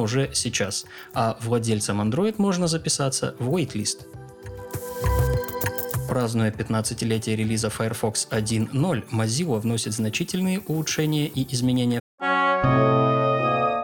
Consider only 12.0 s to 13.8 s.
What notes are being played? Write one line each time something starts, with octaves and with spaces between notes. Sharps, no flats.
F#3 C#4 C#5
A2 C3 D#5
D2 A#3 D#6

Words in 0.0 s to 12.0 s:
уже сейчас, а владельцам Android можно записаться в waitlist. Празднуя 15-летие релиза Firefox 1.0, Mozilla вносит значительные улучшения и изменения